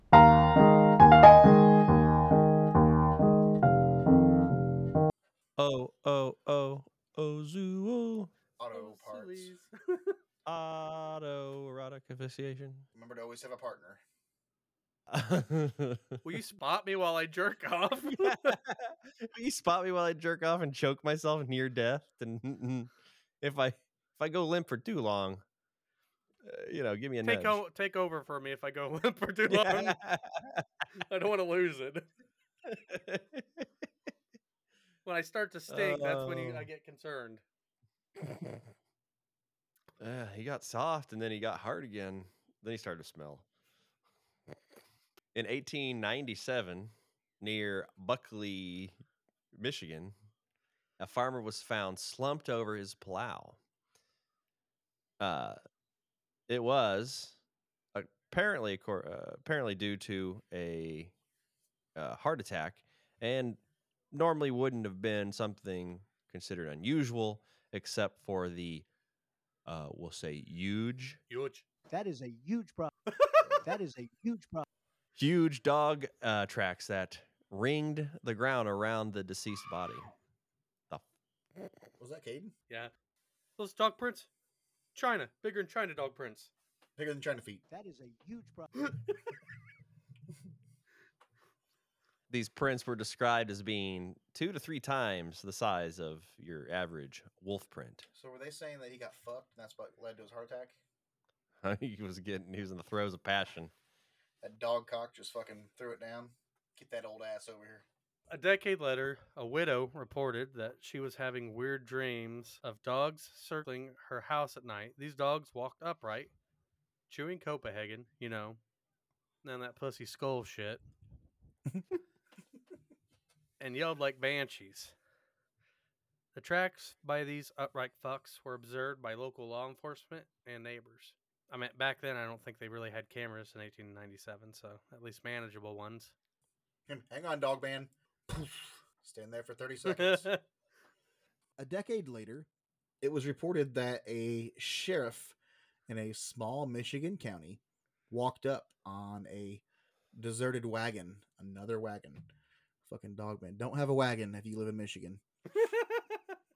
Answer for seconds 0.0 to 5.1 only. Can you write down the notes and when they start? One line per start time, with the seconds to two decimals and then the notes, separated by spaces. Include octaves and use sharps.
0.12 D#2 F5 A#5
0.56 D#3 G#3
1.00 D#2 G#5
1.12 F5
1.23 D#5 G#5
1.44 D#3 G#3
1.88 D#2
2.31 D#3 G#3
2.75 D#2
3.19 D#3 G#3
3.62 F1 F5
4.06 F2 D#3
4.50 F1
4.95 D#3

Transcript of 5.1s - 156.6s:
Oh oh oh oh zoo Auto Oh, parts. auto erotic asphyxiation. Remember to always have a partner. Will you spot me while I jerk off? Will you spot me while I jerk off and choke myself near death, and if I if I go limp for too long, you know, give me a take nudge. o- take over for me if I go limp for too long. I don't want to lose it. When I start to stink, that's when you, I Oh. get concerned. Uh, he got soft and then he got hard again. Then he started to smell. In 1897, near Buckley, Michigan, a farmer was found slumped over his plow. Uh, it was apparently uh, apparently due to a uh, heart attack, and normally wouldn't have been something considered unusual, except for the uh, we'll say huge, Huge. That is a huge problem. that is a huge problem. huge dog uh, tracks that ringed the ground around the deceased body. The Was that Caden? Yeah. Those dog prints? China. Bigger than China dog prints. Bigger than China feet. That is a huge problem. these prints were described as being two to three times the size of your average wolf print. So were they saying that he got fucked and that's what led to his heart attack? he was getting he was in the throes of passion. That dog cock just fucking threw it down. Get that old ass over here. A decade later, a widow reported that she was having weird dreams of dogs circling her house at night. These dogs walked upright, chewing Copenhagen, you know, and that pussy skull shit, and yelled like banshees. The tracks by these upright fucks were observed by local law enforcement and neighbors. I mean, back then, I don't think they really had cameras in 1897, so at least manageable ones. Hang on, dog man. Stand there for 30 seconds. a decade later, it was reported that a sheriff in a small Michigan county walked up on a deserted wagon, another wagon. Fucking dog man. Don't have a wagon if you live in Michigan.